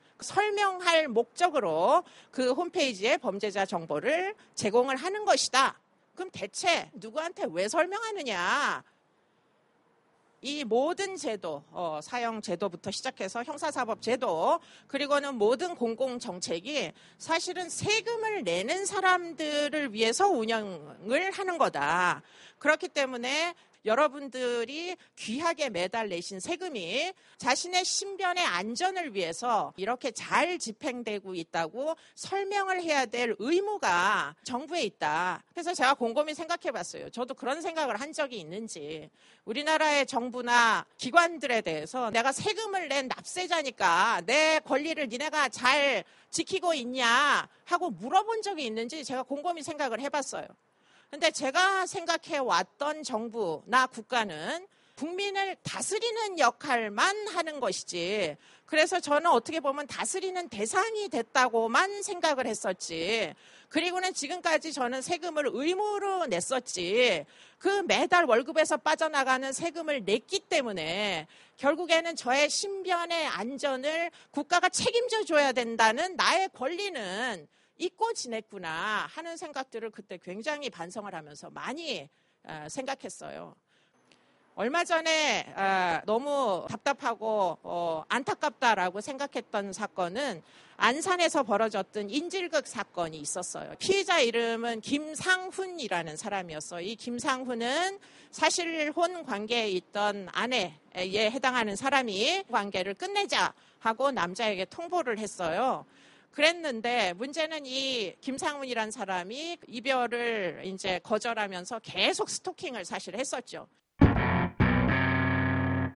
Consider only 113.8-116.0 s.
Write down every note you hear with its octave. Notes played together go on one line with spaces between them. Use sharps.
D2 G2 A#2 C#4
F1 F#2 B2
B1 F2 A#2
F#2 C3